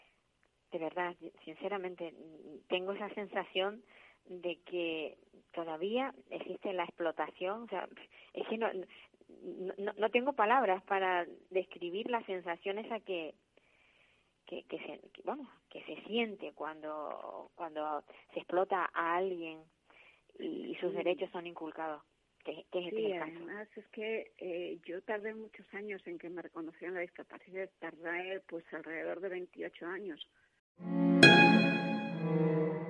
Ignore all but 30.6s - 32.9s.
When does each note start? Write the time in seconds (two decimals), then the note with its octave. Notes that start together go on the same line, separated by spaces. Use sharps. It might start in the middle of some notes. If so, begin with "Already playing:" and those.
30.80 F3 A3 C#4
31.23 G#5
32.08 D#3 E3 F#3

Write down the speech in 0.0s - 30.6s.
De verdad, sinceramente, tengo esa sensación de que todavía existe la explotación, o sea, es que no, no, no tengo palabras para describir la sensación esa que, que, que se que, bueno que se siente cuando cuando se explota a alguien y, sus derechos son inculcados que, que es sí, además es que eh, yo tardé muchos años en que me reconocieran la discapacidad tardé pues alrededor de 28 años